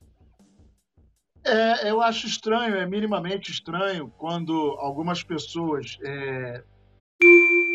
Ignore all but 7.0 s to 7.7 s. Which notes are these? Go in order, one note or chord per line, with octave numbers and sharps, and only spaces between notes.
F4 D7